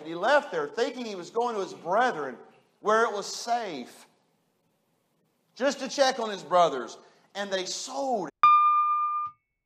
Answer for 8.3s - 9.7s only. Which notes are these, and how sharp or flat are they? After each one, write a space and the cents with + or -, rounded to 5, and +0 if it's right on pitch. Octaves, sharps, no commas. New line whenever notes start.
D6 +40